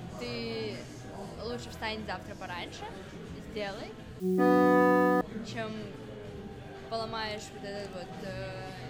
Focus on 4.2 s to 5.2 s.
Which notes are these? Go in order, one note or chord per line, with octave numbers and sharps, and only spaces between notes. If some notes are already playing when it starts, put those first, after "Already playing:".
Already playing: F#3 F#4
B3 D4